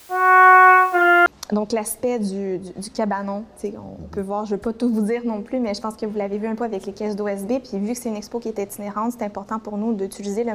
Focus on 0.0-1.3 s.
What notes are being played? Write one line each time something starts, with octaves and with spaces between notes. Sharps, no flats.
F#4
F4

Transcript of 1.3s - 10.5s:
donc, l'aspect du, cabanon, on peut voir, je ne vais pas tout vous dire non plus, mais je pense que vous l'avez vu un peu avec les caisses d'OSB. Puis, vu que c'est une expo qui est itinérante, c'est important pour nous d'utiliser le